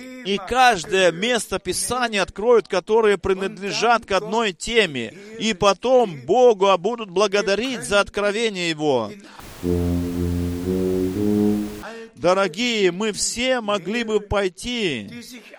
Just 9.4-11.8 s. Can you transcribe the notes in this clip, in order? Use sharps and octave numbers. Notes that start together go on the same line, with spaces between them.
F2
F2
F#2
G#2